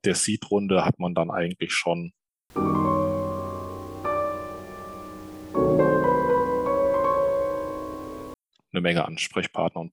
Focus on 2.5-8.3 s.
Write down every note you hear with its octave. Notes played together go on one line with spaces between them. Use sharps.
F#2 D#3 G3 B3 D#4 D6
C#6
C6
C#5 C#6
D5 D6
C2 C3 D#3 F#3 A3 C#5 C#6
C5 C6
B4 B5
B4 B5
C#5 C#6
C6
C#5 C#6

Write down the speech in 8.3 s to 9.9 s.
eine Menge Ansprechpartner und